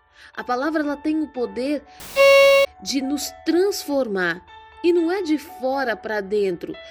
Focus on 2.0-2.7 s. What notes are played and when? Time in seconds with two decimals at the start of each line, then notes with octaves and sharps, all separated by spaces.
2.17 C#5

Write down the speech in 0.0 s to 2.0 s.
A palavra ela tem o poder